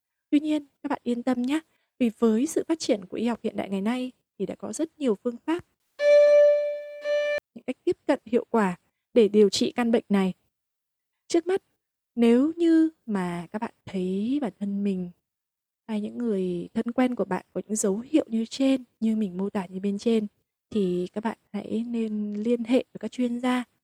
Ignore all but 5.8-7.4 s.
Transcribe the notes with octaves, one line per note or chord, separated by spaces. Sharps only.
D5
D5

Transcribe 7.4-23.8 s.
những cách tiếp cận hiệu quả để điều trị căn bệnh này. Trước mắt, nếu như mà các bạn thấy bản thân mình hay những người thân quen của bạn có những dấu hiệu như trên, như mình mô tả như bên trên thì các bạn hãy nên liên hệ với các chuyên gia,